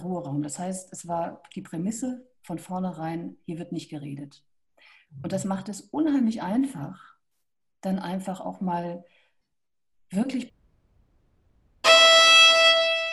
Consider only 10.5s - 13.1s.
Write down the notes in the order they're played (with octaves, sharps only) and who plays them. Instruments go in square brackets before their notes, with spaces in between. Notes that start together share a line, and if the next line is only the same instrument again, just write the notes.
[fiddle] E5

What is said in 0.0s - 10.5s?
Ruheraum. Das heißt, es war die Prämisse von vornherein, hier wird nicht geredet. Und das macht es unheimlich einfach, dann einfach auch mal wirklich